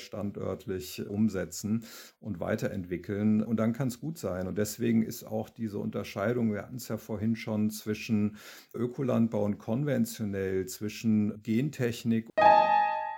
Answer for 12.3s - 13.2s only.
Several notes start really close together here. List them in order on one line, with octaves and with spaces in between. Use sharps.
D#5 G#5 A5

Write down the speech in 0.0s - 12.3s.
standörtlich umsetzen und weiterentwickeln und dann kann es gut sein. Und deswegen ist auch diese Unterscheidung, wir hatten es ja vorhin schon, zwischen Ökolandbau und konventionell, zwischen Gentechnik